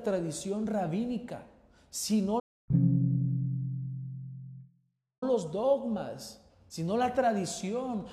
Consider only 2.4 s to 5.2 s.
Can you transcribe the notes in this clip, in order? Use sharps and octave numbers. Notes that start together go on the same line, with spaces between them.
C3 E3 F3 C#4